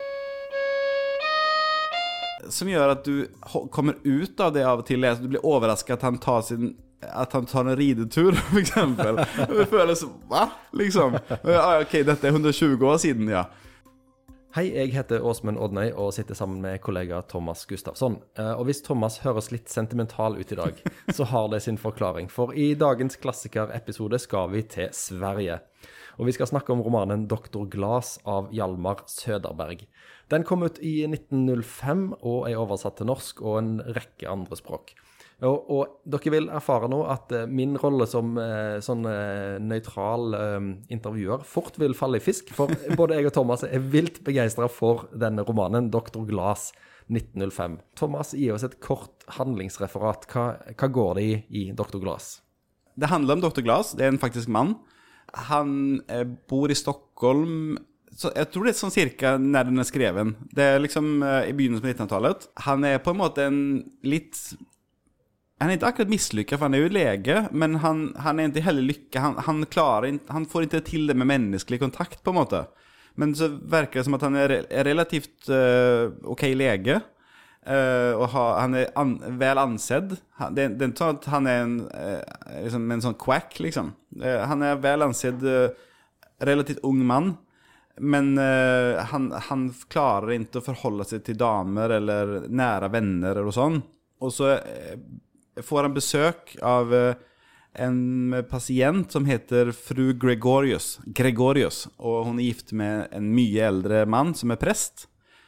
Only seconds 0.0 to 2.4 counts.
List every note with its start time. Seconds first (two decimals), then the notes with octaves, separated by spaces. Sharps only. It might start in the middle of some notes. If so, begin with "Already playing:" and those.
Already playing: C#5
0.51 C#5
1.21 D#5
1.93 F5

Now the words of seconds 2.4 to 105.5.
som gjør at du kommer ut av det av og til, er at du blir overraska at han tar sin at han tar en ridetur, eksempel. Det føles Hva? Liksom. Ja, ok, dette er 120 år siden, ja. Hei, jeg heter Åsmund Odnøy og sitter sammen med kollega Thomas Gustafsson. Eh, Og hvis Thomas høres litt sentimental ut i dag, så har det sin forklaring. For i dagens klassikerepisode skal vi til Sverige. Og vi skal snakke om romanen 'Doktor Glas' av Hjalmar Søderberg. Den kom ut i 1905 og er oversatt til norsk og en rekke andre språk. Og, og dere vil erfare nå at eh, min rolle som eh, sånn eh, nøytral intervjuer fort vil falle i fisk, for både jeg og Thomas er vilt begeistra for denne romanen, 'Doktor Glas'. 1905. Thomas, gi oss et kort handlingsreferat. Hva, hva går det i i Doktor Glas? Det handler om Dr. Glass. Det er en faktisk mann. Han bor i Stockholm så Jeg tror det er sånn cirka når den er skreven. Det er liksom uh, i begynnelsen av 1900-tallet. Han er på en måte en litt Han er ikke akkurat mislykka, for han er jo lege, men han, han er ikke heller lykka. Han, han klarer ikke Han får ikke til det med menneskelig kontakt, på en måte. Men så virker det som at han er, re- relativt eh, ok lege. Uh, og ha, han er an, vel ansedd. Det, det er ikke sånn at han er en, uh, liksom en sånn quack, liksom. Uh, han er vel ansedd, relativt ung mann. Men han, han klarer ikke å forholde seg til damer eller nære venner og sånn. Og så får han besøk av eh, en pasient som heter fru Gregorius. Gregorius. Og hun er gift med en mye eldre mann som er prest.